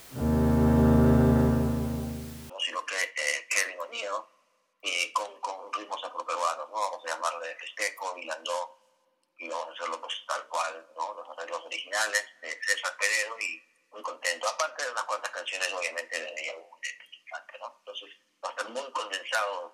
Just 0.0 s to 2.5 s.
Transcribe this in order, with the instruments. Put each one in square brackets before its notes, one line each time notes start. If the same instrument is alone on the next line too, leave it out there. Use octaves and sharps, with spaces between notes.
[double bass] D#2 C3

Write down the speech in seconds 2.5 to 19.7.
músico eh, Kevin O'Neill, y con, con ritmos afroperuanos, ¿no? Vamos a llamarle festeco, hilandó, y vamos a hacerlo pues tal cual, ¿no? Los arreglos originales de César Peredo y muy contento. Aparte de unas cuantas canciones, obviamente, de ella, ¿no? Entonces, va a estar muy condensado,